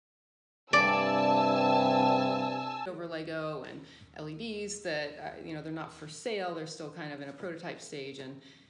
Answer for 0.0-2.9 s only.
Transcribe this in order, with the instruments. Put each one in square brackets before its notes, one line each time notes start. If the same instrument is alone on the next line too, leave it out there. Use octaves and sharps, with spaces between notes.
[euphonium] G2 [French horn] C3 [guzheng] D5 [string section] G#5 A5 E6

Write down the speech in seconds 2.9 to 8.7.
over Lego and LEDs that, uh, you know, they're not for sale. They're still kind of in a prototype stage and,